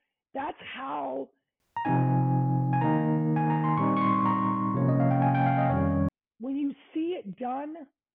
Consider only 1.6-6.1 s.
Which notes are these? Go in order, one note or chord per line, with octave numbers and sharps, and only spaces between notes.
A#5
C3 F3 C4 D#4 G#5
G#5
D#3 A#3 D#4 A#5
G#5
A#5
C6
A#2 G3 C4 D#4 C#6
C#6
C6
A#5
C3 F3 A#3 C#4 C#5
D#5
F5
G5
G#5
G5
F5
D#5
F2 D#3 G3 C#4 C#5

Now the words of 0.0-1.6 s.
that's how